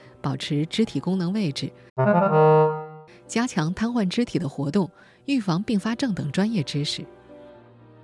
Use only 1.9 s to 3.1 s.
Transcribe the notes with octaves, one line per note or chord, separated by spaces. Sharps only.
C3
G#3
F3
G3
D#3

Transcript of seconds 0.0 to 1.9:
保持肢体功能位置，